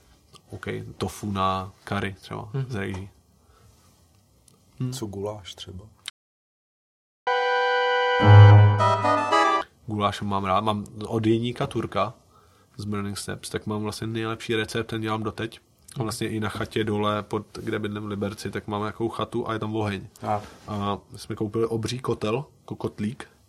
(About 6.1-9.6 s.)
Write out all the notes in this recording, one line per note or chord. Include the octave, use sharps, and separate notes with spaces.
B4 F#5 G5
G#2
G3 D#5 E5
B3 D4 D#5
A5
E4 G#4 D5 B5
G4 D6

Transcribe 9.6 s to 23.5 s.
Guláš mám rád. Mám od Jeníka Turka z Burning Steps, tak mám vlastně nejlepší recept, ten dělám doteď. A vlastně i na chatě dole, pod, kde bydlím v Liberci, tak mám nějakou chatu a je tam oheň. A A my jsme koupili obří kotel, jako kotlík,